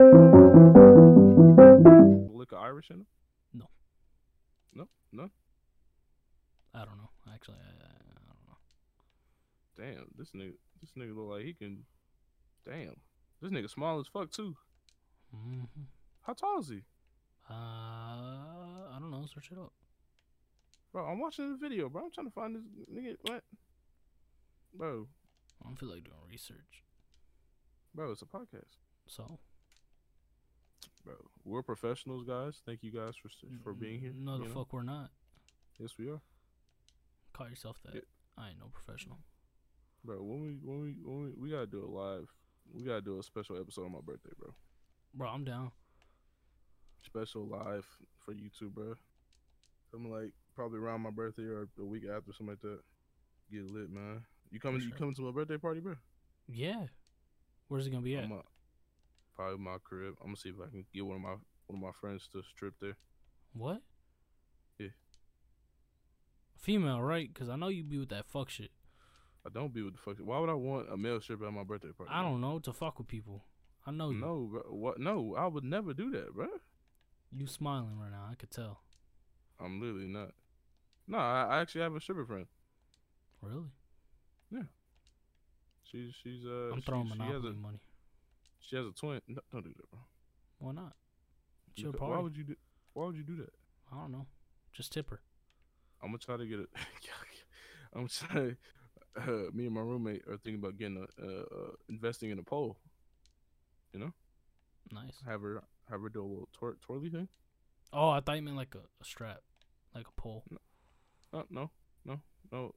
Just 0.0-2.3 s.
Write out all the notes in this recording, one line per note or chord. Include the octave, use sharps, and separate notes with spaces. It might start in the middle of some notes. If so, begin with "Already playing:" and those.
Already playing: C4
E3
F#2
E3
G2 B3
E3
G2
E3
G2 C4
E3
E4
G2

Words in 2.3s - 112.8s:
lick of Irish in him? No. No, no. I don't know. Actually, I, I don't know. Damn, this nigga, this nigga look like he can. Damn, this nigga small as fuck too. hmm How tall is he, Uh, I don't know. Search it up. bro? I'm watching the video, bro. I'm trying to find this nigga. What, bro? I don't feel like doing research. Bro, it's a podcast, So bro. We're professionals, guys. Thank you guys for for being here. No, the you know? fuck we're not. Yes, we are, Call yourself that. Yeah. I ain't no professional. bro. When we when we when we, we gotta do a live. We gotta do a special episode on my birthday, bro. Bro, I'm down. Special live for YouTube, bro. Something like probably around my birthday or the week after, something like that. Get lit, man. You coming? For You coming to my birthday party, bro? Yeah. Where's it gonna be at? Uh, probably my crib. I'm gonna see if I can get one of my one of my friends to strip there. What? Yeah. Female, right? Because I know you be with that fuck shit. I don't be with the fuck. Why would I want a male stripper at my birthday party? I don't know to fuck with people. I know you. No, bro. What? No, I would never do that, bro. You smiling right now. I could tell. I'm literally not. No, I, I actually have a stripper friend. Really? Yeah. She's she's uh. I'm she, throwing she has monopoly a money. she has a twin. No, don't do that, bro. Why not? It's your party. Why would you do? Why would you do that? I don't know. Just tip her. I'm gonna try to get it. I'm trying. Uh, me and my roommate are thinking about getting a uh, uh, investing in a pole. You know. Nice. Have her have her do a little twir- twirly thing. Oh, I thought you meant like a, a strap, like a pole. Uh, no, no, no.